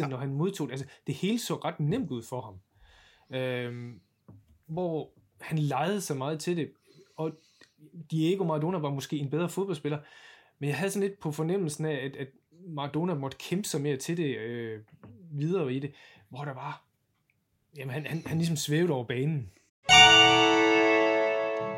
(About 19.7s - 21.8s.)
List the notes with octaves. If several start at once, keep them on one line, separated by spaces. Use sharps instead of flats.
E4 A4 C#5 F#5 A#5 D6